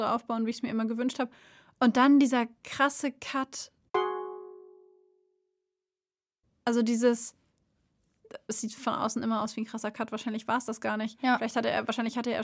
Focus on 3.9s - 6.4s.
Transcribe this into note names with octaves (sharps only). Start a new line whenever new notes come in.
F#4 G#4 F#5 C6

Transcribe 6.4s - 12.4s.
also dieses, es sieht von außen immer aus wie ein krasser Cut, wahrscheinlich war es das gar nicht. Ja. Vielleicht hatte er, wahrscheinlich hatte er